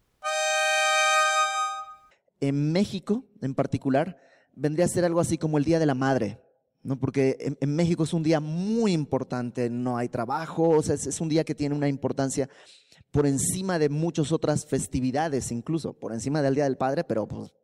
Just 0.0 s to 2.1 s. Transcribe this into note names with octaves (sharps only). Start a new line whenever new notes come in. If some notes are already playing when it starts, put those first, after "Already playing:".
D#5 G5 D#6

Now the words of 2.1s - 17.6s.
en México en particular vendría a ser algo así como el Día de la Madre. ¿no? Porque en, México es un día muy importante, no hay trabajo, o sea, es, es, un día que tiene una importancia por encima de muchas otras festividades, incluso por encima del Día del Padre, pero pues,